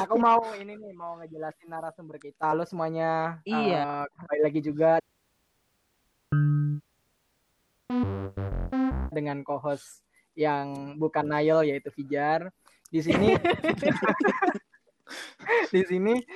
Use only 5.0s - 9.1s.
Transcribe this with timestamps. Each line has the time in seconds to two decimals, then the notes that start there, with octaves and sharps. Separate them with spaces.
6.32 D3
7.90 B3
8.03 G2
8.37 G2
8.51 F1
8.72 C4
8.91 C2